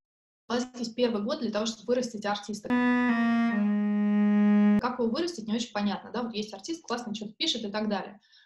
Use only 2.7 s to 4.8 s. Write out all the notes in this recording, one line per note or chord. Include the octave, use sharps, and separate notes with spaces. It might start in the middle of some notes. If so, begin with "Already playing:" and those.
Already playing: B3
A#3
G#3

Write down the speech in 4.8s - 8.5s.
Как его вырастить, не очень понятно, да, вот есть артист, классно что-то пишет и так далее.